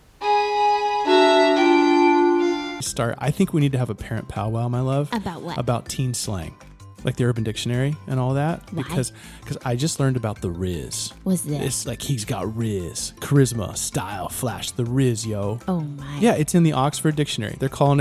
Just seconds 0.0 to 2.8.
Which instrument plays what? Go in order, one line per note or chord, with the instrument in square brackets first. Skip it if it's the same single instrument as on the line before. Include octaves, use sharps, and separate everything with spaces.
[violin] G#4 B5 [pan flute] G#5
[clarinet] D4 [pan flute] F#4 [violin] E5 A#5
[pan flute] F4 [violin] G5
[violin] F5